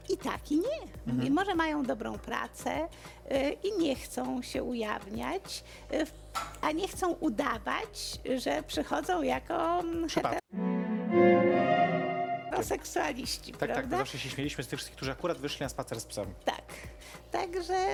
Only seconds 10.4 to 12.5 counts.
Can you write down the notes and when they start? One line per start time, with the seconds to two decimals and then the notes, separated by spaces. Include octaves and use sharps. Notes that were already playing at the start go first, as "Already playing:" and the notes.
10.52 F#3 A3 B3
11.10 A#2 G3 C#4 F4 C5 F5
11.48 C3 E3 F#4 D#5 F5
11.99 F5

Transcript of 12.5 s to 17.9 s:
heteroseksualiści, Tak, tak, prawda? my zawsze się śmieliśmy z tych wszystkich, którzy akurat wyszli na spacer z psem. Tak. Także